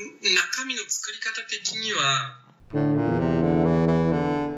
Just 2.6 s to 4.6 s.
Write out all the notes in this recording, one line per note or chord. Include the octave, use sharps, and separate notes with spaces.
A2 D3
A#2
E2
C3
D3
E3
E3
D3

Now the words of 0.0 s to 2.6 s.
中身の作り方的には、